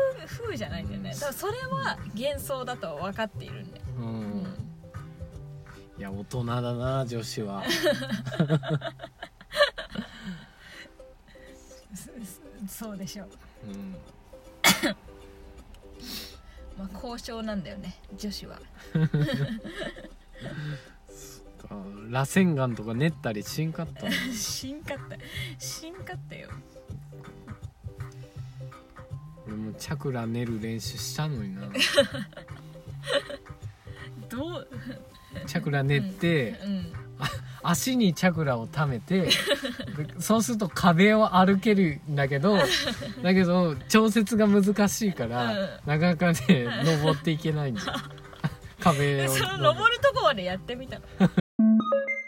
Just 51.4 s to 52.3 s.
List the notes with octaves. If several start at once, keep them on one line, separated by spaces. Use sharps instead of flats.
A3
D#6
C#5
C7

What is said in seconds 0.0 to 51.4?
う風じゃないんだよね。だからそれは幻想だと分かっているんで、ううん。ん、いや大人だな女子は。そうでしょう。うん。まあ交渉なんだよね女子は。あ螺旋岩とか練ったりしんかった しんかった。しんかったよ俺もチャクラ練る練習したのにな。どう？チャクラ練って、うん足にチャクラを溜めてでそうすると壁を歩けるんだけどだけど調節が難しいから、うん。なかなかね登っていけないんだよ。壁を。でその登るとこまでやってみたの？